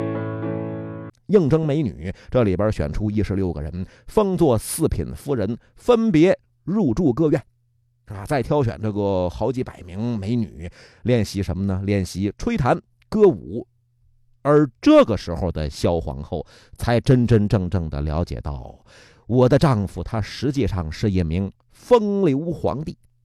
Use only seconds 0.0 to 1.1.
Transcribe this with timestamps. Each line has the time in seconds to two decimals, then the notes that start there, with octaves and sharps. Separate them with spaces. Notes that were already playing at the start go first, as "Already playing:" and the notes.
Already playing: A2 E3 A3 C#4
0.15 A2
0.42 E3 A3 C#4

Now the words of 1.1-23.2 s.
应征美女，这里边选出一十六个人，封作四品夫人，分别入住各院，啊，再挑选这个好几百名美女练习什么呢？练习吹弹歌舞。而这个时候的萧皇后才真真正正的了解到。我的丈夫，他实际上是一名风流皇帝，